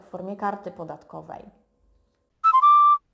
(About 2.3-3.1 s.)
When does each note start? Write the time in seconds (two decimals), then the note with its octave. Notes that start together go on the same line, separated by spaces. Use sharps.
2.44 E6
2.53 C6
2.62 D6